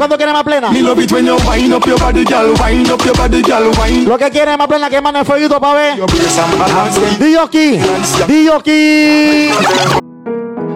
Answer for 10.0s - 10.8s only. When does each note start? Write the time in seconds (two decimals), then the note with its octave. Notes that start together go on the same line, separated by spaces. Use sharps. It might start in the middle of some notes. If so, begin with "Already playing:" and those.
Already playing: E3 B3
10.26 A#3 A#4
10.57 E3 G#3 B3